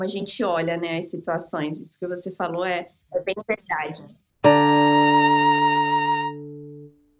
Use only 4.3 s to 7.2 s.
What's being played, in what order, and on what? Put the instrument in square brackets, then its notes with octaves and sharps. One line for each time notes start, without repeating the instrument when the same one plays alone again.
[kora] D3 [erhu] A#5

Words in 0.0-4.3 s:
a gente olha né, as situações. Isso que você falou é, é bem verdade.